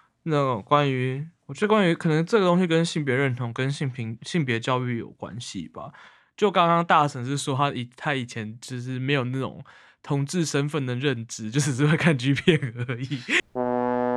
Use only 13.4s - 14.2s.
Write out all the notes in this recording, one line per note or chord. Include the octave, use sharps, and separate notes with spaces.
B2